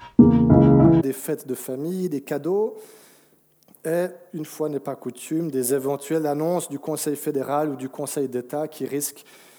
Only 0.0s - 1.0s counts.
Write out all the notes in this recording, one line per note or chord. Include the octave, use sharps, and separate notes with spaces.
E2 C#3 E3 A#3
C#2 C#3 E3
E4
E3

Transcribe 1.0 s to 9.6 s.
des fêtes de famille, des cadeaux, et, une fois n'est pas coutume, des éventuelles annonces du Conseil fédéral ou du Conseil d'État qui risquent